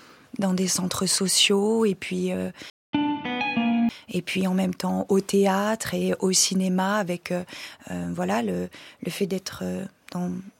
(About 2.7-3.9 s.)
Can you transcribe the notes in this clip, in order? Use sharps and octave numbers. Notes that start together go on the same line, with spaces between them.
D4
B3
G#5
A#3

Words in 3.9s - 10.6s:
et puis en même temps au théâtre et au cinéma avec euh, euh voilà le, le fait d'être euh, dans